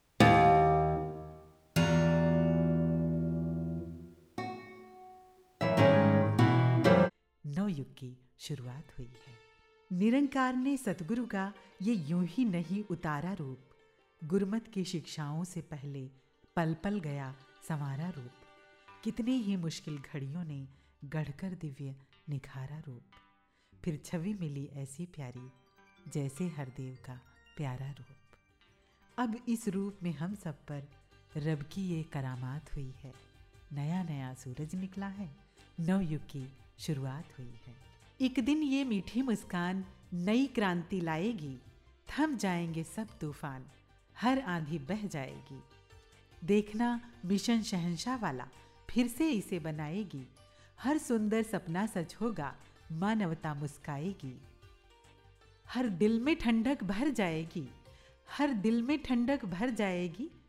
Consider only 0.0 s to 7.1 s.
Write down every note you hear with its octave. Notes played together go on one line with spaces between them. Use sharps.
D#2
E2 E3 F4 F#4 D5 A#5
F#4
F#2 E3 E5
G#2 D#3 G3 G#3 C#4
B2 E3 E4 F#4
F#2 E3 F3 G3 C5 E5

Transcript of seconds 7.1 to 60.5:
नव युग की शुरुआत हुई है। निरंकार ने सतगुरु का ये यूँ ही नहीं उतारा रूप, गुरमत की शिक्षाओं से पहले पल पल गया संवारा रूप। कितने ही मुश्किल घड़ियों ने गढ़कर दिव्य निखारा रूप। फिर छवि मिली ऐसी प्यारी, जैसे हरदेव का प्यारा रूप। अब इस रूप में हम सब पर रब की ये करामात हुई है। नया नया सूरज निकला है। नव युग की शुरुआत हुई है। एक दिन ये मीठी मुस्कान नई क्रांति लाएगी। थम जाएँगे सब तूफ़ान। हर आंधी बह जाएगी। देखना मिशन शहनशाह वाला फिर से इसे बनाएगी। हर सुंदर सपना सच होगा। मानवता मुस्काएगी। हर दिल में ठंडक भर जाएगी। हर दिल में ठंडक भर जाएगी।